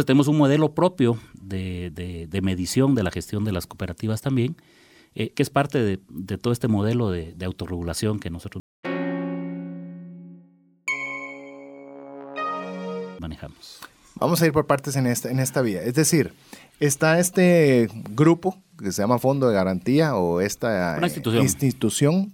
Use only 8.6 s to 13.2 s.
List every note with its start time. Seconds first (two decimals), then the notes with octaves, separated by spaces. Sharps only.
8.85 F3 C4 C#4 F#4
10.88 C#3 C6 C#7
12.36 F#3 A#4 D#5 D#6